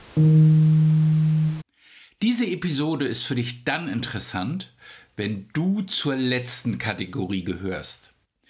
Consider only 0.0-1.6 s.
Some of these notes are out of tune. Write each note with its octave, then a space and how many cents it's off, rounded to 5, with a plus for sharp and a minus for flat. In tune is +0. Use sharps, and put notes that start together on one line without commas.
D#3 +5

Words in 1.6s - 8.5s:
Diese Episode ist für dich dann interessant, wenn du zur letzten Kategorie gehörst.